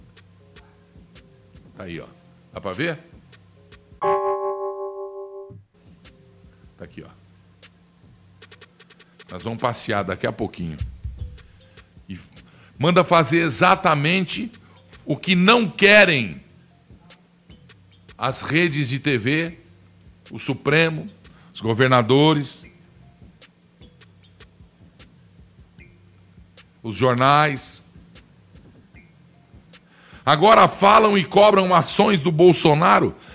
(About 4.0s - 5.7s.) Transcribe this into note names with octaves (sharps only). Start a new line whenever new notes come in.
G4 D5 G#5 C6 C#6